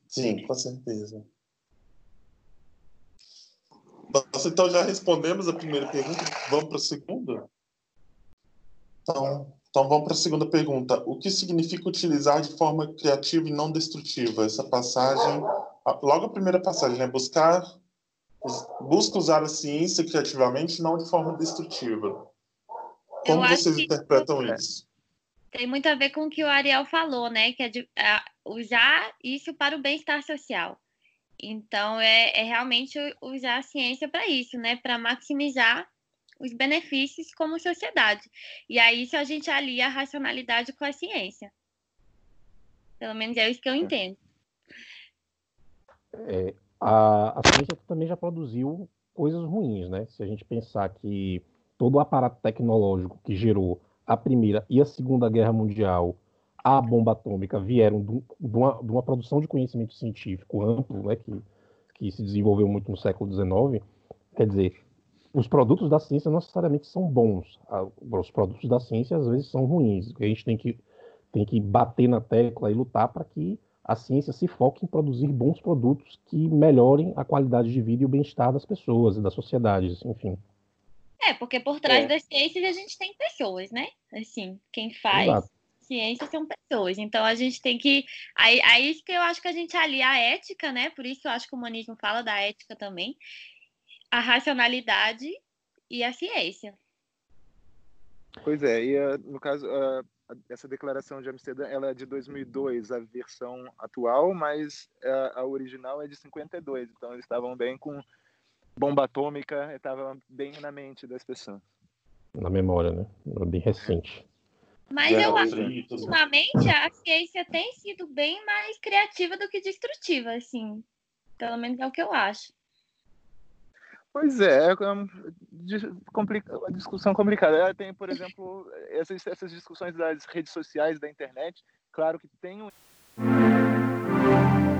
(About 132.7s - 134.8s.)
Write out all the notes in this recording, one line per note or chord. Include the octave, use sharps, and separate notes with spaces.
A#2 A3 C4 F4
F2 C3 G3 D4 G4